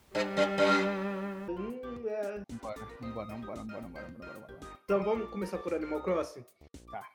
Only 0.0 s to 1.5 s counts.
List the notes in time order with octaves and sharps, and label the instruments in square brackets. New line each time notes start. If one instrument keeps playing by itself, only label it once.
[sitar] G2 [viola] G3
[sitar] F#2
F#2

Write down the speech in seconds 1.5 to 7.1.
hum, é. Vambora, vambora, vambora, vambora, vambora, vambora, vambora. Então vamos começar por Animal Crossing.